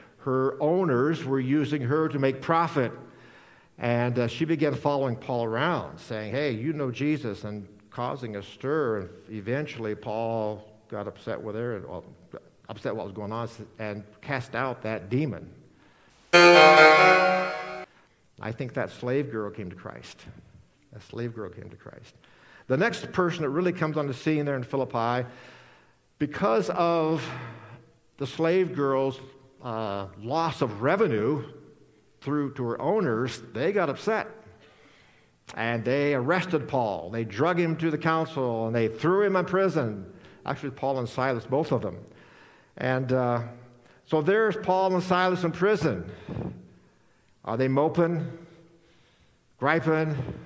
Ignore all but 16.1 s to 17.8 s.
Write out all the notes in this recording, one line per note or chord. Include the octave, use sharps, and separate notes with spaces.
F3
D#3
D#3
F#3